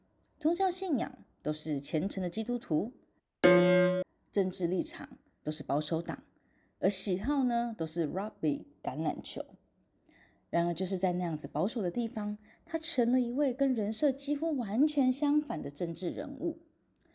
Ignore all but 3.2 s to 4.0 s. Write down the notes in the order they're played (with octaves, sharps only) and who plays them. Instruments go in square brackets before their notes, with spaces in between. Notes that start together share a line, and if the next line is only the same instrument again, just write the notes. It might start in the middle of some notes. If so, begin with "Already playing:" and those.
[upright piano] F3 [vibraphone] C#5